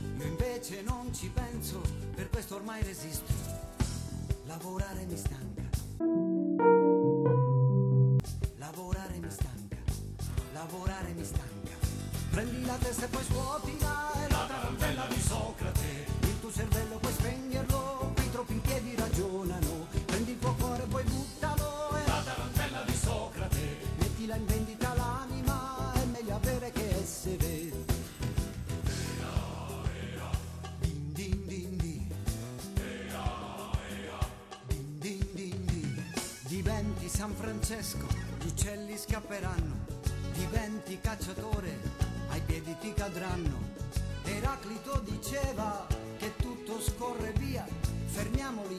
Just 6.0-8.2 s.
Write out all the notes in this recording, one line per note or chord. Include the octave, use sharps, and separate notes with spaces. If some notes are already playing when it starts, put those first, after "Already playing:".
Already playing: A#3 E4
F#3
D4
F#3 A#4
D4
C#3
C3 B4
C3
G3
C3